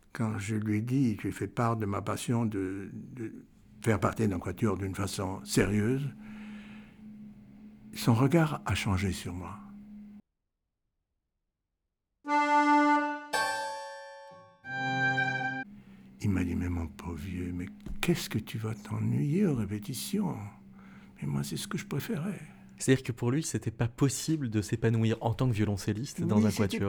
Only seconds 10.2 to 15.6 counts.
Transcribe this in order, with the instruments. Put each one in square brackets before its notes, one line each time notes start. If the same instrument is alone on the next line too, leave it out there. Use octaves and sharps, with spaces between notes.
[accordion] D4
[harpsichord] C#5 G5 A5
[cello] C3 G5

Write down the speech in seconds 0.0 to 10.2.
quand je lui ai dit, je lui ai fait part de ma passion de, de faire partie d'un quatuor d'une façon sérieuse, son regard a changé sur moi.